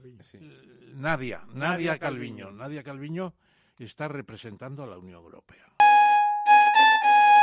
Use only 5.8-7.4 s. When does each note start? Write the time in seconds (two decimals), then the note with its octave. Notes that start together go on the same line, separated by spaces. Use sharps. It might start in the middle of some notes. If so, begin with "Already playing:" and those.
Already playing: G#5
6.47 G#5
6.75 A5
7.04 G#5